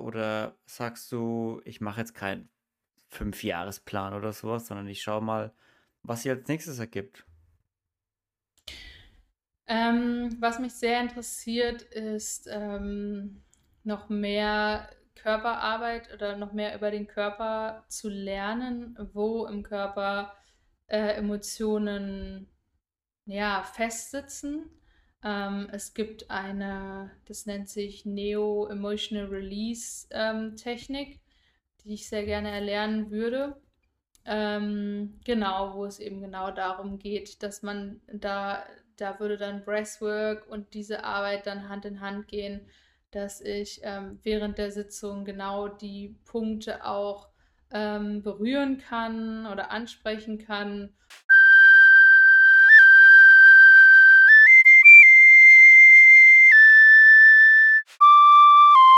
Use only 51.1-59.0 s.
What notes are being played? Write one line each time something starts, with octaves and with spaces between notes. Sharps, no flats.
G6
A6
G6
A6
C7
C7
D7
C7
A6
D6
C6